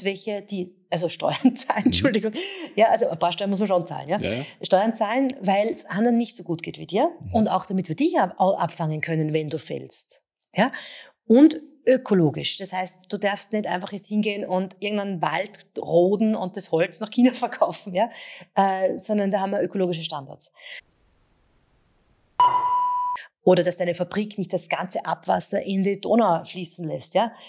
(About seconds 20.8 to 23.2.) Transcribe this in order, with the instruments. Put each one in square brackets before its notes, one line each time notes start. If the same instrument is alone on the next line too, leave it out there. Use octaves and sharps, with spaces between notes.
[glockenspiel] B5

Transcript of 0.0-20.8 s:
welche, die, also Steuern zahlen, mhm. Entschuldigung. Ja, also ein paar Steuern muss man schon zahlen, ja. ja, ja. Steuern zahlen, weil es anderen nicht so gut geht wie dir mhm. und auch damit wir dich abfangen können, wenn du fällst. Ja. Und ökologisch. Das heißt, du darfst nicht einfach jetzt hingehen und irgendeinen Wald roden und das Holz nach China verkaufen, ja, äh, sondern da haben wir ökologische Standards.